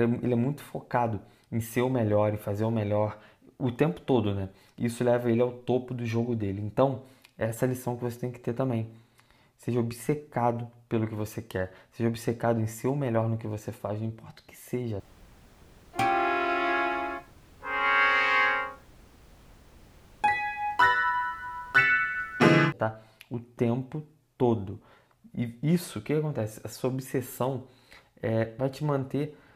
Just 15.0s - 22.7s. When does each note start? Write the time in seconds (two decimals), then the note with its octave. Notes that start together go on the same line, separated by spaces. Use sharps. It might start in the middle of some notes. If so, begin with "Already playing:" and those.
15.99 C#4 E4 F4 G4 G#4
17.63 C4 C#4 G#4 A#4 C5 C#5
20.24 G#5 B6
20.79 B5 E6 F#6 A6 A#6
21.75 E6 F#6 A6 B6 C#7 E7
22.40 B2 D3 E3 F3 G#3